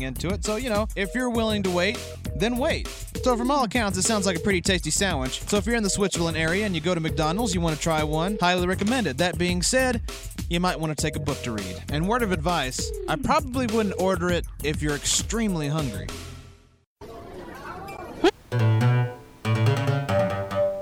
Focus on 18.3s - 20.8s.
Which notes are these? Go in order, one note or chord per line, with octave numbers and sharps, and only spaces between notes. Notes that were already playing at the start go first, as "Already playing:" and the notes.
B2
A2
B2
A2
A2
C#3
C#3
C#3
G2
F#2
G2
G2